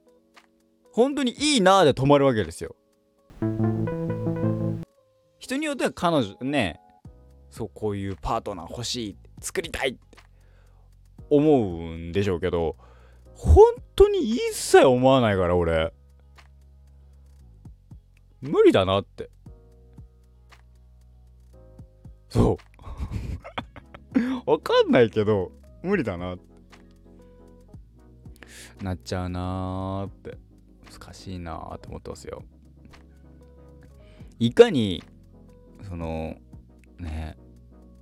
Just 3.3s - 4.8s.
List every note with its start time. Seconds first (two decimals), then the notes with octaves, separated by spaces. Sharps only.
3.42 A2 E4
3.59 A2 F4
3.76 E3
3.87 B4
3.92 E3
4.09 A2 B4
4.27 E3
4.36 B4
4.43 A2 C5
4.60 E3